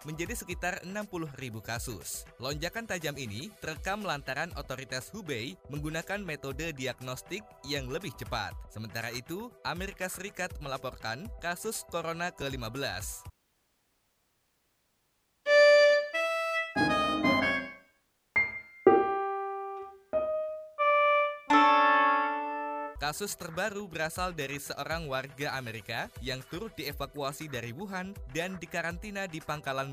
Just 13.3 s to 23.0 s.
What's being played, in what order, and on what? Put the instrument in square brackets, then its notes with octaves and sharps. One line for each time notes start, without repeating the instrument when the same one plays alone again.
[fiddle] D5
[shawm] E5
[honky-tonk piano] G#1 D2 D#3 [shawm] G#5
[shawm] D#5
[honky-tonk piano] G#1 F#2 C#4 [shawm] C6
[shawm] C#5 [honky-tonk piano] G6
[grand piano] C7
G4
D#5
[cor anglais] D5
[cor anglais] C#4 [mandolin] D4 A4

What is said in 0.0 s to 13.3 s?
menjadi sekitar 60.000 kasus. Lonjakan tajam ini terekam lantaran otoritas Hubei menggunakan metode diagnostik yang lebih cepat. Sementara itu, Amerika Serikat melaporkan kasus corona ke-15.